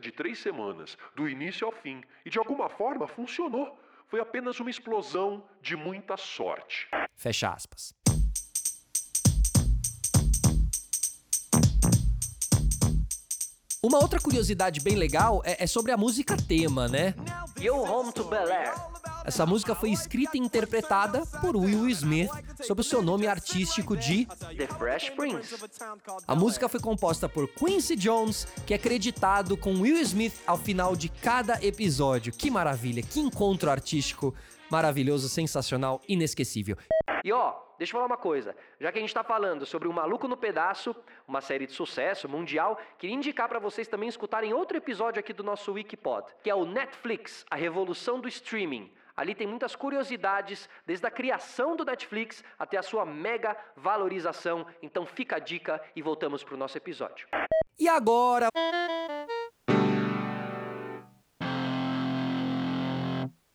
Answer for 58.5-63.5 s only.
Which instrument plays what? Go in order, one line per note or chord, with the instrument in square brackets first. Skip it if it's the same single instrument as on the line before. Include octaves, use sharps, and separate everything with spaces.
[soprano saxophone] E4
F4
E4
D4
A#4
[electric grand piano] B2 D3 G3 A3
[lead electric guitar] F2 C3